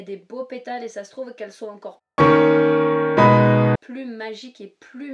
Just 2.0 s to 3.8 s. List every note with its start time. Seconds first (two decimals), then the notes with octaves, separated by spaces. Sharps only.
2.18 D#3 A#3 C#4 C#6
3.17 B2 G#3 D#4 B5